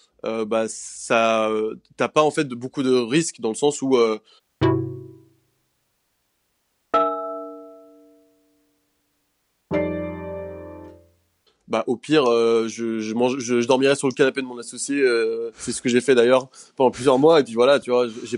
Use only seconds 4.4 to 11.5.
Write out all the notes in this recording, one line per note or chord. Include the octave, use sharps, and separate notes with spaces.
G#2 C3 E4 F#4
D4 A#4 E5 E6
F2 G3 D#4 D5 C7